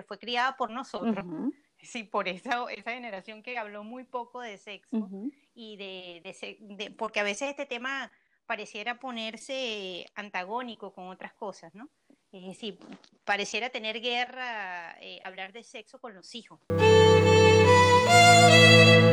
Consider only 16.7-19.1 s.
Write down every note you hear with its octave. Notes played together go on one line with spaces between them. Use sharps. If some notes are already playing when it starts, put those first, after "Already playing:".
Already playing: G2 E3
A4
A4
B4
A2 E3 F5
E5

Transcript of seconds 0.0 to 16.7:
fue criada por nosotros, sí, por esa, esa generación que habló muy poco de sexo, y de, de, de, porque a veces este tema pareciera ponerse antagónico con otras cosas, ¿no? Es decir, pareciera tener guerra eh, hablar de sexo con los hijos,